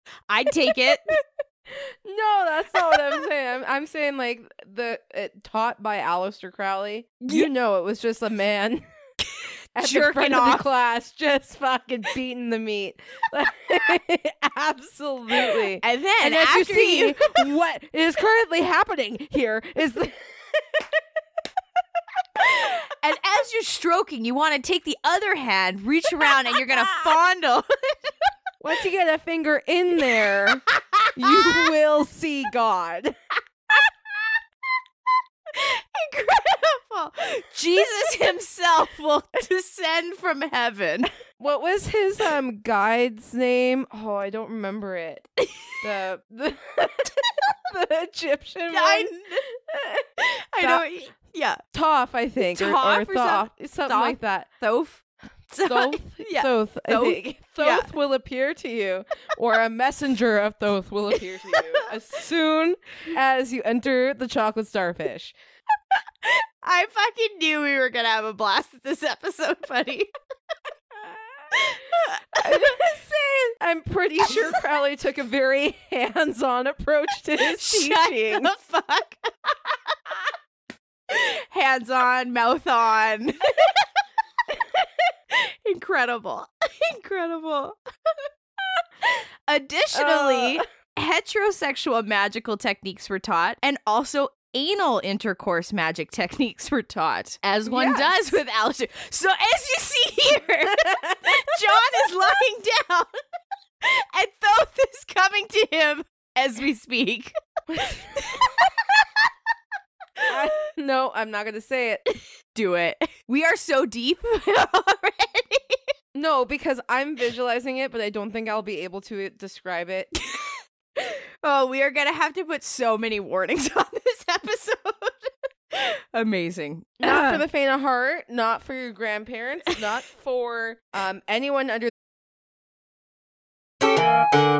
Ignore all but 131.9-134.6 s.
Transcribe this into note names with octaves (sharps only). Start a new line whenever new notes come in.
C#4 G4 A4
E3 A#3 G#5
D3 A#4 F#5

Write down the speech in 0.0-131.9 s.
I'd take it. No, that's not what I'm saying. I'm, I'm saying like the it, taught by Aleister Crowley. You know, it was just a man at the Jerking of off. the class, just fucking beating the meat. Absolutely. And then And as you see, you- what is currently happening here is the- and as you're stroking, you want to take the other hand, reach around, and you're gonna fondle. once you get a finger in there, you will see God. Incredible. Jesus himself will descend from heaven. What was his um guide's name? Oh, I don't remember it. The the, the Egyptian one. I, I know. Yeah. Toph, I think, or, or Toph or Thoth, something Thoth? like that. Thoth. Thoth, Yeah. Thoth, Thoth? Thoth Yeah. will appear to you, or a messenger of Thoth will appear to you as soon as you enter the chocolate starfish. I fucking knew we were gonna have a blast with this episode, buddy. I'm. I'm pretty sure Crowley took a very hands-on approach to his Shut teaching. the fuck. Hands on, mouth on. Incredible. Incredible. Additionally, Uh. heterosexual magical techniques were taught and also anal intercourse magic techniques were taught, as one Yes. does with Aleister. So, as you see here, John is lying down and Thoth is coming to him as we speak. I- no, I'm not gonna say it. Do it. We are so deep already. No, because I'm visualizing it, but I don't think I'll be able to describe it. Oh, we are going to have to put so many warnings on this episode. Amazing. Not for the faint of heart, not for your grandparents, not for um anyone under